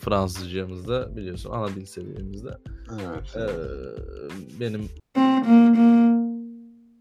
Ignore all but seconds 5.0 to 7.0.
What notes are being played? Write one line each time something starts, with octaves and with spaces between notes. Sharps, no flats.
C4
A#3
A#3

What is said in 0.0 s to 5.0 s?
Fransızcamızda biliyorsun ana dil seviyemizde. Evet. Ee, benim